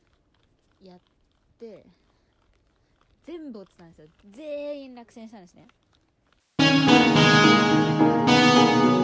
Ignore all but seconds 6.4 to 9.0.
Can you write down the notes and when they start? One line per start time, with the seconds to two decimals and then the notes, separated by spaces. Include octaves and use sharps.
6.59 D#3 C#4
6.87 A#3 B3 D#4 G#4
7.15 D#3 G#3
7.43 A#3 D#4 G#4
7.71 D#3
7.99 A#3 D#4 G#4
8.27 D#3 B3
8.56 A#3 D#4 G#4
8.84 F#3